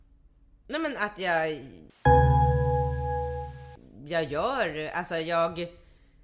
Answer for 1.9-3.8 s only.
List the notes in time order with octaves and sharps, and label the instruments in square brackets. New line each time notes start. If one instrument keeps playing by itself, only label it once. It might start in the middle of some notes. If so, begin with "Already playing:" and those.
[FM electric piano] D2 C3 B4 G#5 G#6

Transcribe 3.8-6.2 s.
jag gör, alltså jag...